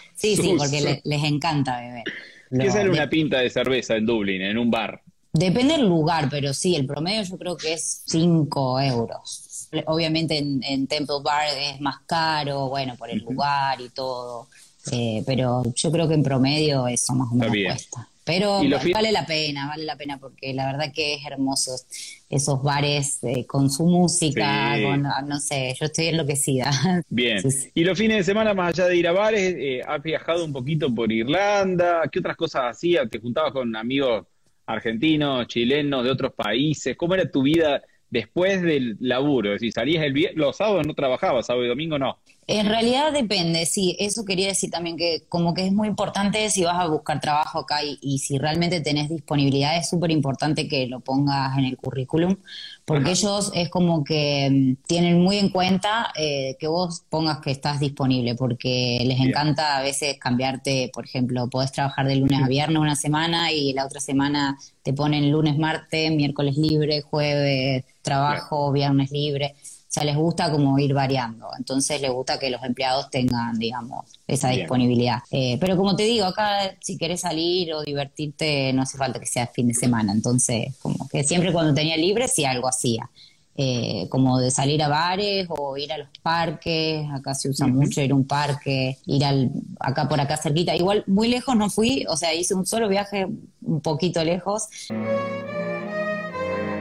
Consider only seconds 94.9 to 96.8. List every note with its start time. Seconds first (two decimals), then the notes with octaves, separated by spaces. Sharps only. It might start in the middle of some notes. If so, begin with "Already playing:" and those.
Already playing: A2 F#3 B3
95.03 C#5
95.47 A#2 F3 G#3 D5
95.89 D#5
96.31 F#2 D#3 G#3 C5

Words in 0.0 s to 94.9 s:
Sí, sí, porque les encanta beber. ¿Qué sale una pinta de cerveza en Dublín, en un bar? Depende del lugar, pero sí, el promedio yo creo que es 5 euros. Obviamente en, Temple Bar es más caro, bueno, por el lugar y todo. Eh, pero yo creo que en promedio eso más o menos cuesta. Pero vale la pena, vale la pena porque la verdad que es hermoso esos bares eh, con su música, con, ah, no sé, yo estoy enloquecida. Bien, y los fines de semana, más allá de ir a bares, eh, has viajado un poquito por Irlanda, ¿qué otras cosas hacías? ¿Te juntabas con amigos argentinos, chilenos, de otros países? ¿Cómo era tu vida después del laburo? Decir, salías el los sábados no trabajabas, sábado y domingo no. En realidad depende, sí, eso quería decir también que como que es muy importante si vas a buscar trabajo acá y, si realmente tenés disponibilidad, es súper importante que lo pongas en el currículum, porque ellos es como que mm, tienen muy en cuenta eh, que vos pongas que estás disponible, porque les encanta a veces cambiarte, por ejemplo, podés trabajar de lunes a viernes una semana y la otra semana te ponen lunes, martes, miércoles libre, jueves trabajo, viernes libre. O sea, les gusta como ir variando. Entonces les gusta que los empleados tengan, digamos, esa disponibilidad. Eh, pero como te digo, acá si querés salir o divertirte, no hace falta que sea fin de semana. Entonces, como que siempre cuando tenía libre, sí algo hacía. Eh, como de salir a bares o ir a los parques, acá se usa mucho ir a un parque, ir al, acá por acá cerquita, igual muy lejos no fui, o sea, hice un solo viaje un poquito lejos,